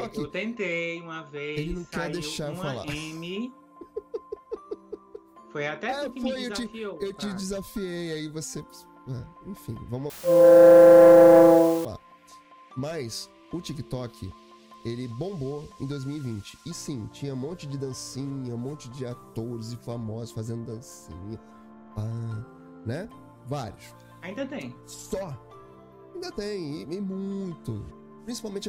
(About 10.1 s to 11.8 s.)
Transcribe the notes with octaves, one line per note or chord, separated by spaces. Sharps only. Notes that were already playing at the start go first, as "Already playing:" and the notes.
E3 C5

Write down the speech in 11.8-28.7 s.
lá. Mas o TikTok, ele bombou em 2020. E sim, tinha um monte de dancinha, um monte de atores e famosos fazendo dancinha. Ah, né? Vários. Ainda tem. Só. Ainda tem, e, e muito. Principalmente